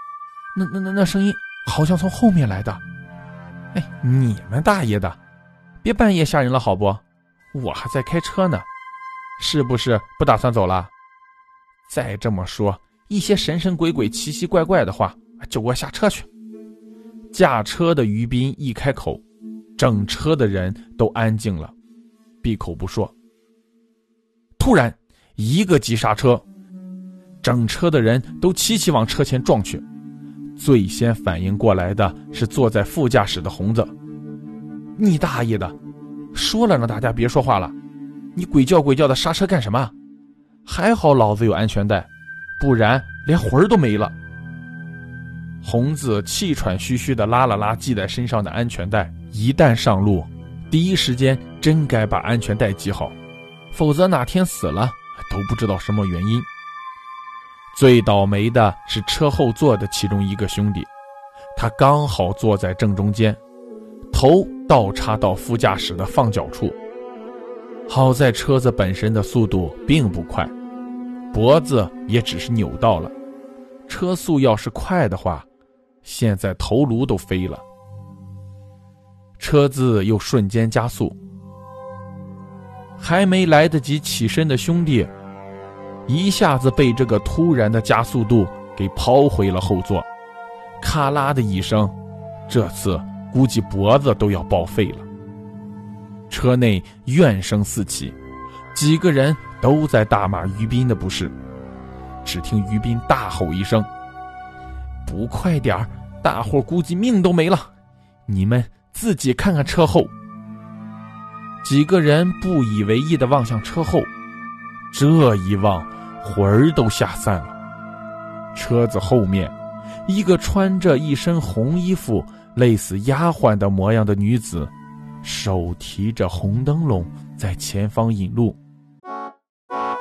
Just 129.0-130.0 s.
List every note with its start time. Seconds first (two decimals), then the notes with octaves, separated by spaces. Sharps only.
129.04 A3 C#4 F#4
129.70 A3 C#4 F#4 B4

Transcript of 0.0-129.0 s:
：“那那那那声音好像从后面来的。”哎，你们大爷的，别半夜吓人了好不？我还在开车呢，是不是不打算走了？再这么说，一些神神鬼鬼、奇奇怪怪的话，就给我下车去。驾车的于斌一开口，整车的人都安静了，闭口不说。突然，一个急刹车，整车的人都齐齐往车前撞去。最先反应过来的是坐在副驾驶的红子。你大爷的！说了让大家别说话了，你鬼叫鬼叫的刹车干什么？还好老子有安全带，不然连魂儿都没了。红子气喘吁吁的拉了拉系在身上的安全带，一旦上路，第一时间真该把安全带系好，否则哪天死了都不知道什么原因。最倒霉的是车后座的其中一个兄弟，他刚好坐在正中间，头倒插到副驾驶的放脚处。好在车子本身的速度并不快，脖子也只是扭到了。车速要是快的话，现在头颅都飞了。车子又瞬间加速，还没来得及起身的兄弟。一下子被这个突然的加速度给抛回了后座，咔啦的一声，这次估计脖子都要报废了。车内怨声四起，几个人都在大骂于斌的不是。只听于斌大吼一声：“不快点儿，大伙估计命都没了！你们自己看看车后。”几个人不以为意的望向车后，这一望。魂儿都吓散了。车子后面，一个穿着一身红衣服、类似丫鬟的模样的女子，手提着红灯笼在前方引路。